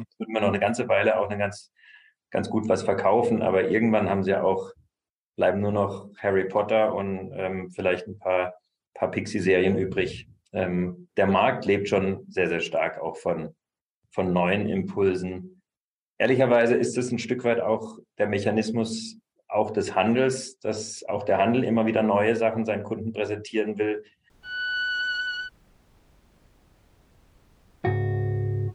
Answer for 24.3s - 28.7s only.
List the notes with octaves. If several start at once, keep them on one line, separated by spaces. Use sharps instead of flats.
F#6
C#2 G#2 F#4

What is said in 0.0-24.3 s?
würden wir noch eine ganze Weile auch eine ganz, ganz gut was verkaufen. Aber irgendwann haben sie ja auch bleiben nur noch Harry Potter und ähm, vielleicht ein paar, paar Pixie-Serien übrig. Ähm, der Markt lebt schon sehr, sehr stark auch von, von neuen Impulsen. Ehrlicherweise ist es ein Stück weit auch der Mechanismus auch des Handels, dass auch der Handel immer wieder neue Sachen seinen Kunden präsentieren will.